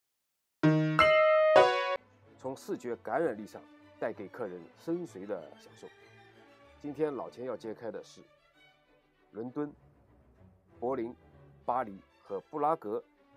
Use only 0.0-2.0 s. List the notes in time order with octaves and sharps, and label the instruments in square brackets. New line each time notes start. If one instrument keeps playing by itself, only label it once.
[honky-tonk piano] D#3
[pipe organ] D#5 [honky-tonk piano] E6 C7 F#7
[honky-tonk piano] F#4 B4 C#5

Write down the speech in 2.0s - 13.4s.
从视觉感染力上带给客人深邃的享受。今天老钱要揭开的是伦敦、柏林、巴黎和布拉格